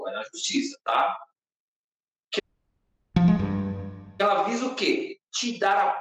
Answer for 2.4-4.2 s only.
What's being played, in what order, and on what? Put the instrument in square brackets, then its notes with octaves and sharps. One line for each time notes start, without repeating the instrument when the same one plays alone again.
[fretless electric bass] F3
G#3
G2